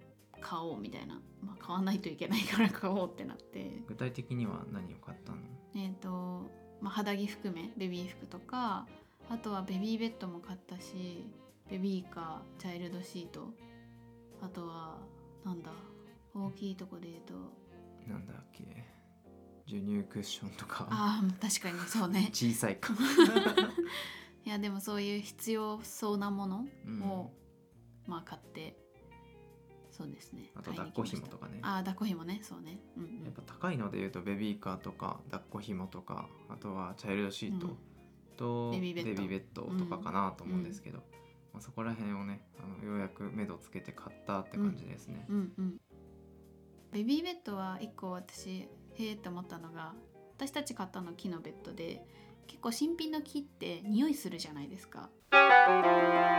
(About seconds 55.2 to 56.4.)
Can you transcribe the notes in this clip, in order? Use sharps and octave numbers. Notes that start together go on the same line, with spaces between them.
C#4 G4
B3 G4
F#3 C5
F3 E4
E4
E4